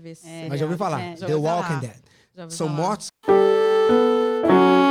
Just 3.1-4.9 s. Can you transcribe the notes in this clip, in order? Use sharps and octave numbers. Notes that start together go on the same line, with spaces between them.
G3 G4 A4
B3
E4
F#3 C#4 F#4